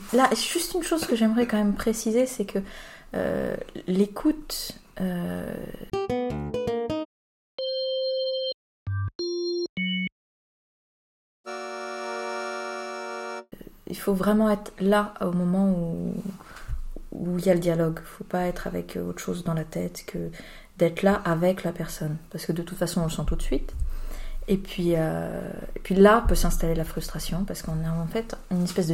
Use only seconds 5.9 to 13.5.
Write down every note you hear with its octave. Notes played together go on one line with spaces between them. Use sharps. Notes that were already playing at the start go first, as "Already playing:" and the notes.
G4
B3
D2
B4
A#3
D#4
C5
G2
F4
F#3
A#3 F#4 A#4 D5 E6 F6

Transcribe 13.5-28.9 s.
il faut vraiment être là au moment où où il y a le dialogue. Il faut pas être avec autre chose dans la tête que d'être là avec la personne, parce que de toute façon, on le sent tout de suite. Et puis, euh, et puis là peut s'installer la frustration, parce qu'on a en fait une espèce de